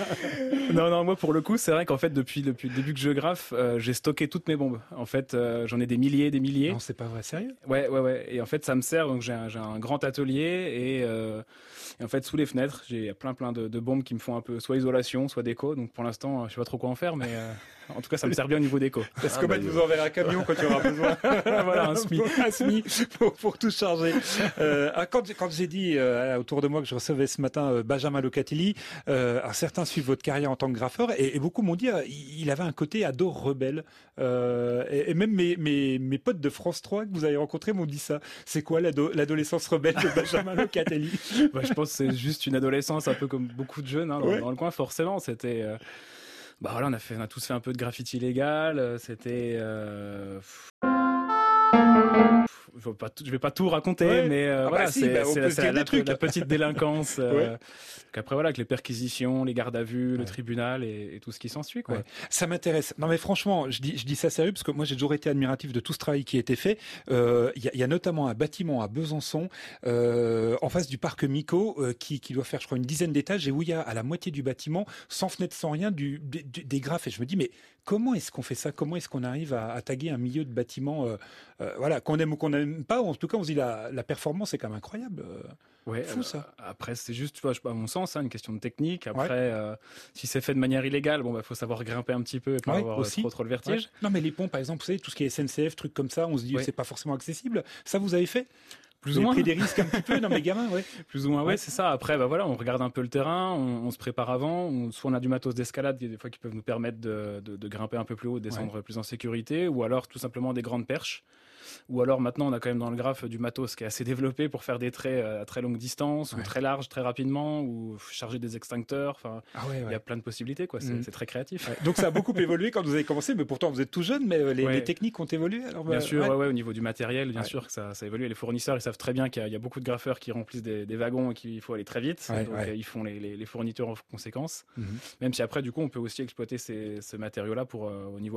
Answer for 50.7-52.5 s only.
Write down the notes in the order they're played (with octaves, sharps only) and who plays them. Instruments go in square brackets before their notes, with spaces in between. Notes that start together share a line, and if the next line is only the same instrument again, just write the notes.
[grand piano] C4 [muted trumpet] F4
[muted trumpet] A4
[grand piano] A#3 [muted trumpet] A4
[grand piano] A3
[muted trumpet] G4
[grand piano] A3
A#3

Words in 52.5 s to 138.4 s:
je vais pas, je vais pas tout raconter, mais euh, ah bah voilà, c'est bah, la, la, petite délinquance. euh, après voilà, avec les perquisitions, les gardes à vue, le tribunal et, et, tout ce qui s'ensuit. Quoi. Ça m'intéresse. Non mais franchement, je dis, je dis ça sérieux parce que moi j'ai toujours été admiratif de tout ce travail qui a été fait. Il euh, y, a, y, a, notamment un bâtiment à Besançon, euh, en face du parc Mico, euh, qui, qui doit faire, je crois, une dizaine d'étages et où il y a à la moitié du bâtiment, sans fenêtre, sans rien, du, du des graphes. Et je me dis mais comment est-ce qu'on fait ça? Comment est-ce qu'on arrive à, à, taguer un milieu de bâtiment, voilà, qu'on aime ou qu'on n'aime pas En tout cas, on se dit la, la performance est quand même incroyable. Ouais, fou ça. Après, c'est juste, tu vois, à mon sens, hein, une question de technique. Après, euh, si c'est fait de manière illégale, bon, bah, faut savoir grimper un petit peu et pas avoir aussi. Trop, trop le vertige. Non, mais les ponts, par exemple, vous savez, tout ce qui est SNCF, trucs comme ça, on se dit, c'est pas forcément accessible. Ça, vous avez fait? Plus ou moins. pris des risques un petit peu, non mais gamin, ouais. Plus ou moins, ouais, c'est ça. Après, bah voilà, on regarde un peu le terrain, on, on se prépare avant. On, soit on a du matos d'escalade, il y a des fois qui peuvent nous permettre de, de, de grimper un peu plus haut, de descendre plus en sécurité, ou alors tout simplement des grandes perches. Ou alors maintenant, on a quand même dans le graphe du matos qui est assez développé pour faire des traits euh, à très longue distance, ou très large, très rapidement, ou charger des extincteurs. Enfin, ah il y a plein de possibilités, quoi. C'est mm. très créatif. Donc ça a beaucoup évolué quand vous avez commencé, mais pourtant vous êtes tout jeune, mais euh, les, les techniques ont évolué. Alors, bien bah, sûr, ouais. ouais, au niveau du matériel, bien sûr que ça, ça évolue. Les fournisseurs, ils savent savent très bien qu'il y, a beaucoup de graffeurs qui remplissent des, des wagons et qu'il faut aller très vite. donc ils font les, les, les, fournitures en conséquence. Mhm. Même si après, du coup, on peut aussi exploiter ces, ces matériaux-là pour au niveau